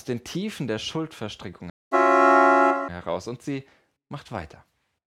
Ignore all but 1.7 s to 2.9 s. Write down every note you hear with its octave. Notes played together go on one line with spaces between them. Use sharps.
C#4 F4 F#4 E5